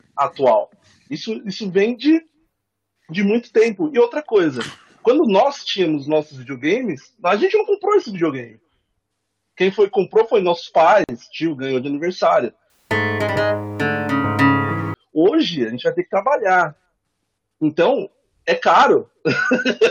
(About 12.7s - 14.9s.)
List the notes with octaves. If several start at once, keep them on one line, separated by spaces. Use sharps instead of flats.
G#2 A3
G#3
G3
G#2 G#3
D3 A3
C#3
G#2
C#3
E3